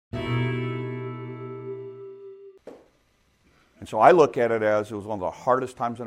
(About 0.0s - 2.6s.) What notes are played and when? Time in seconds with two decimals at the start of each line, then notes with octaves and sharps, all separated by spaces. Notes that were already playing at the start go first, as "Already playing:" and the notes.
0.13 B2 A3 D#4 E4 G4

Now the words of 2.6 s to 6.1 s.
And so I look at it as it was one of the hardest times in